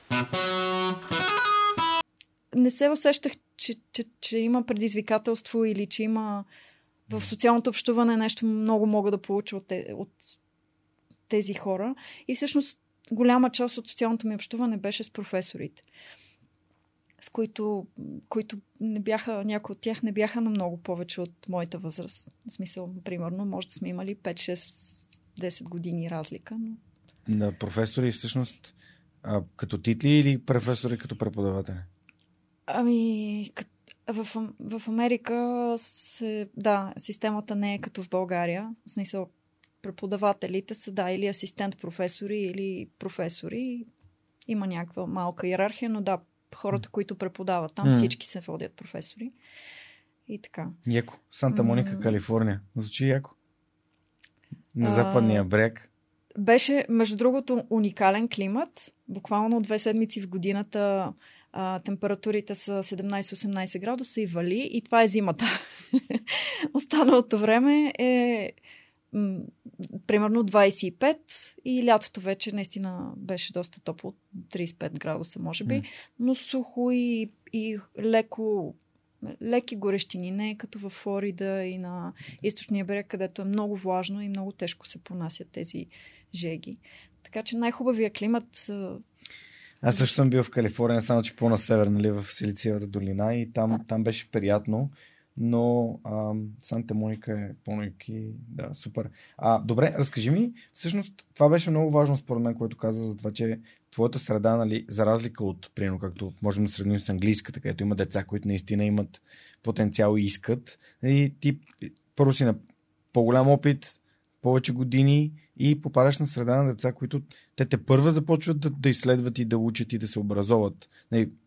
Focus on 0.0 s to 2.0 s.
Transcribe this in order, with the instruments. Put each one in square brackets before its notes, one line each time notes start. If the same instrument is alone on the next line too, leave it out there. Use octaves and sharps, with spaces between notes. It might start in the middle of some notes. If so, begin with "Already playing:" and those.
[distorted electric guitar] B2
F#3
E3
F#4
G#4
B4
G#4
E4